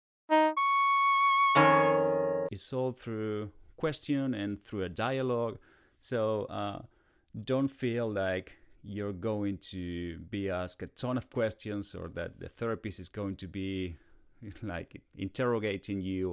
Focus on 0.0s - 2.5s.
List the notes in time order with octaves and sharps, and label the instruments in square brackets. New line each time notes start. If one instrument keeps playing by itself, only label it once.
[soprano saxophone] D#4
C#6
[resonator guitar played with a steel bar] F2 D#3 C#4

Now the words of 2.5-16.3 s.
it's all through question and through a dialogue. So uh, don't feel like you're going to be asked a ton of questions or that the therapist is going to be like interrogating you